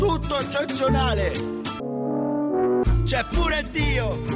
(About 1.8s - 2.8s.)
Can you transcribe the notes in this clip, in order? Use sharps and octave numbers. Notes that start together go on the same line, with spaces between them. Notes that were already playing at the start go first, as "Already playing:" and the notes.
Already playing: C#3 G#3 B3
D4
B2 G#3 B3 F#4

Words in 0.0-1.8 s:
tutto eccezionale.